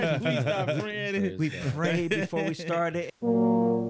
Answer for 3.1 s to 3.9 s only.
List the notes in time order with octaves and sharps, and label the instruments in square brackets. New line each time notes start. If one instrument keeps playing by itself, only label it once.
[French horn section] A#2 F#3 A#3